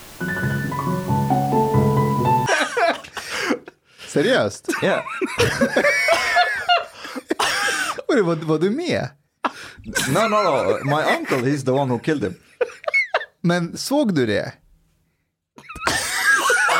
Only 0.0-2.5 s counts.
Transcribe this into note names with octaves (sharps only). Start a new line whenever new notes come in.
F#3 F#6
A6
F#6
C#2 A6
F#6
C#3
B5
C#6
F#3
C#2 A5
C#4 F#5
A3 A5
C#2 B5
C#2 B5
B2
A5